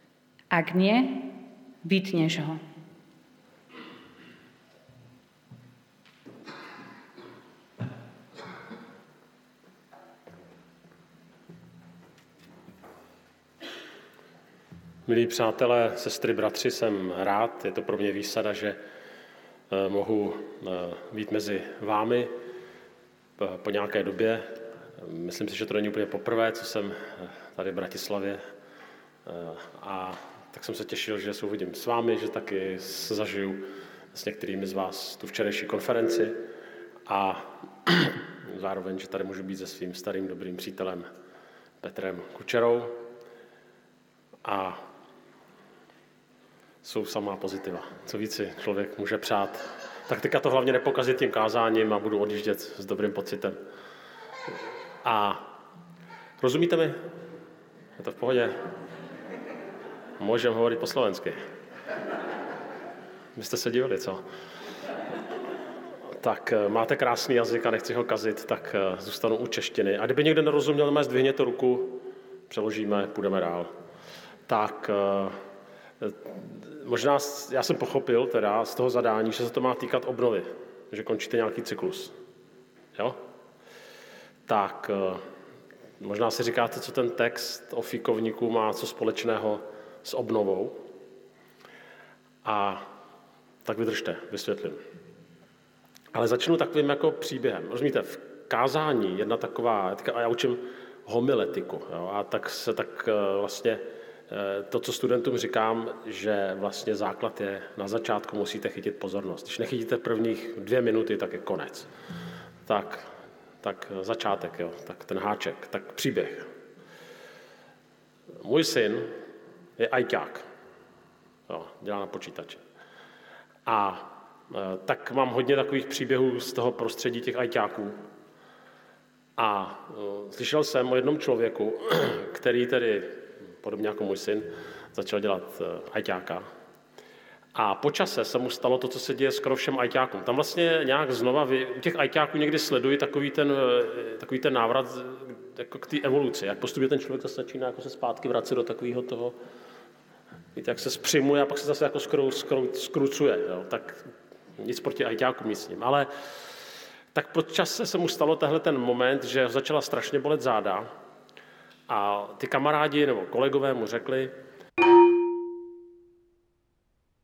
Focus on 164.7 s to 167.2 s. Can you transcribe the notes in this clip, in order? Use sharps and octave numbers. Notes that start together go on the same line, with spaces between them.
F4 A#5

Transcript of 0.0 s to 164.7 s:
Ak nie, vytneš ho. Milí přátelé, sestry, bratři, jsem rád, je to pro mě výsada, že eh, mohu být mezi vámi po nějaké době. Myslím si, že to není úplně poprvé, co jsem tady v Bratislavě. A tak jsem se těšil, že se uvidím s vámi, že taky zažiju s některými z vás tu včerejší konferenci a zároveň, že tady můžu být se svým starým dobrým přítelem Petrem Kučerou a jsou samá pozitiva. Co víc si člověk může přát. Tak teďka to hlavně nepokazit tím kázáním a budu odjíždět s dobrým pocitem. A rozumíte mi? Je to v pohodě? Můžeme hovorit po slovensky. Vy jste se divili, co? Tak eh, máte krásný jazyk a nechci ho kazit, tak eh, zůstanu u češtiny. A kdyby někdo nerozuměl, mé zdvihněte ruku, přeložíme, půjdeme dál. Tak eh, možná já jsem pochopil teda z toho zadání, že se to má týkat obnovy, že končíte nějaký cyklus. Jo? Tak možná si říkáte, co ten text o fíkovníku má co společného s obnovou. A tak vydržte, vysvětlím. Ale začnu takovým jako příběhem. Rozumíte, v kázání jedna taková, a já učím homiletiku, jo, a tak se tak eh, vlastně eh, to, co studentům říkám, že vlastně základ je, na začátku musíte chytit pozornost. Když nechytíte prvních dvě minuty, tak je konec. Tak, tak začátek, jo, tak ten háček, tak příběh. Můj syn je ajťák. Jo, dělá na počítači. A e, tak mám hodně takových příběhů z toho prostředí těch ajťáků. A e, slyšel jsem o jednom člověku, který tedy, podobně jako můj syn, začal dělat e, ajťáka. A po čase se mu stalo to, co se děje skoro všem ajťákům. Tam vlastně nějak znova, u těch ajťáků někdy sleduji takový ten, takový ten návrat jako k té evoluci, jak postupně ten člověk zase začíná jako se zpátky vracet do takového toho Víte, jak se spřimuje a pak se zase jako skru, skru, skrucuje. Jo? Tak nic proti ajťákům nic s ním. Ale tak po čase se mu stalo tehle ten moment, že začala strašně bolet záda a ty kamarádi nebo kolegové mu řekli,